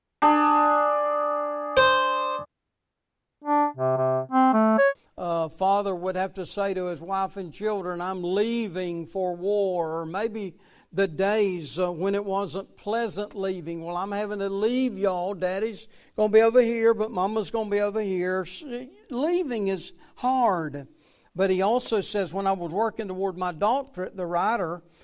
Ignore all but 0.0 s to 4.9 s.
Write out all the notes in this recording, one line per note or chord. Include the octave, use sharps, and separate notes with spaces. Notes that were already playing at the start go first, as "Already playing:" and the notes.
D4 G#4
C5
D4
C3
C3
C4
A3
C#5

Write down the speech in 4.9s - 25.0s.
uh, father would have to say to his wife and children, I'm leaving for war, or maybe the days uh, when it wasn't pleasant leaving. Well, I'm having to leave y'all. Daddy's going to be over here, but mama's going to be over here. Leaving is hard. But he also says, when I was working toward my doctorate, the writer